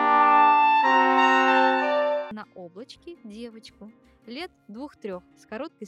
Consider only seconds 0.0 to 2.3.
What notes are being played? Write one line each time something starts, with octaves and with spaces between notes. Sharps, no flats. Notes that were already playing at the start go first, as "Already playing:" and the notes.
Already playing: A#3 D4 G4
A5
C4 F#4 A#5
A#5
A5
D5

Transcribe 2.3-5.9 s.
на облачке девочку, лет двух-трех, с короткой